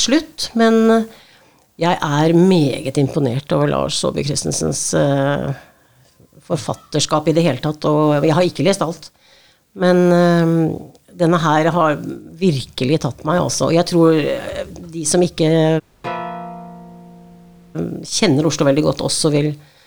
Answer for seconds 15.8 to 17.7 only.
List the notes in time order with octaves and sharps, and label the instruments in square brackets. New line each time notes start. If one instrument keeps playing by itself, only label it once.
[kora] F3 A#3 B4 E5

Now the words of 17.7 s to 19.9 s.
kjenner Oslo veldig godt, også vil